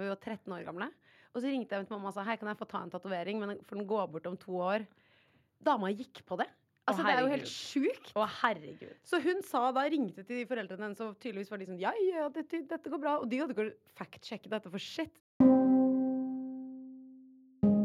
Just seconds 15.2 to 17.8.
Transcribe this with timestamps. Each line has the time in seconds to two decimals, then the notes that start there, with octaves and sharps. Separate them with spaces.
15.40 C4
17.63 G#3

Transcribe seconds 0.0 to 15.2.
Vi var 13 år gamle. Og så ringte jeg til mamma og sa hei, kan jeg få ta en tatovering, men for den går bort om to år. Dama gikk på det. Altså, Å, det er jo helt sjukt. Å, herregud. Så hun sa da, ringte til foreldrene hennes, og tydeligvis var de sånn Ja, ja, dette, dette går bra. Og de hadde ikke fact-sjekket dette for shit.